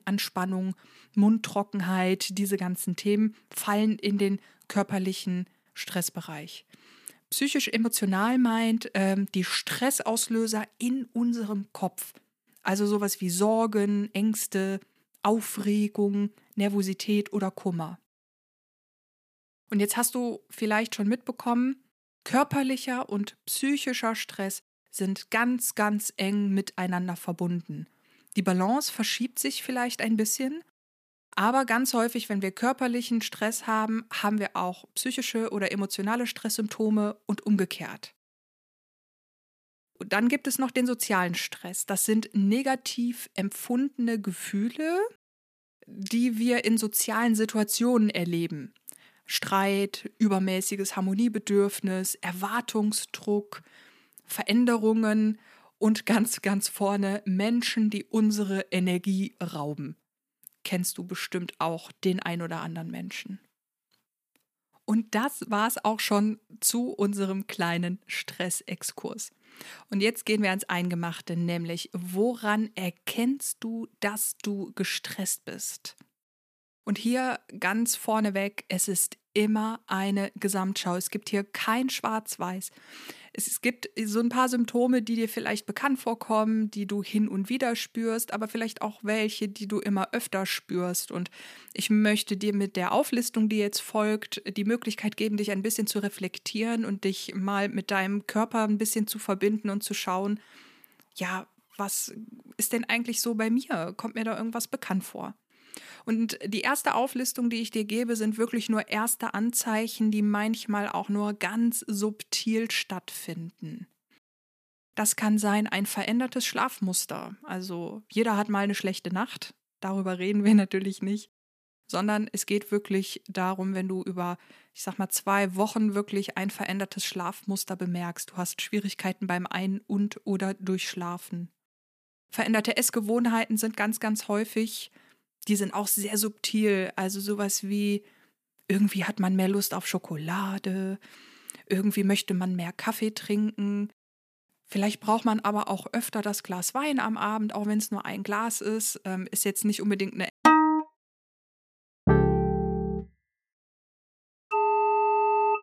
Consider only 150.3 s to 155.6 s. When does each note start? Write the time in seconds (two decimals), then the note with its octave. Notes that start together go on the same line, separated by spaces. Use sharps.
150.45 D#4
152.07 C#2 F3 G#3 G4 A4 G5
154.52 G#4 A5